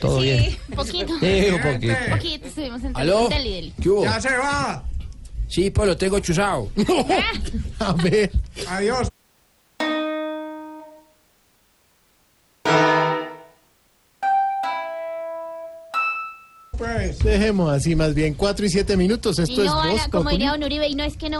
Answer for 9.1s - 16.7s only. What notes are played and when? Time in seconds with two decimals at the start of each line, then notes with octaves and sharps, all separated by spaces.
9.80 D#4
12.65 D#3 B3 E4 G4 A4 A#4
14.23 G5
14.63 E4
15.94 E6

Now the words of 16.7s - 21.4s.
pues. Dejemos así más bien. Cuatro y siete minutos. Esto y es no van Voz a, como diría Don Uribe, y no es que no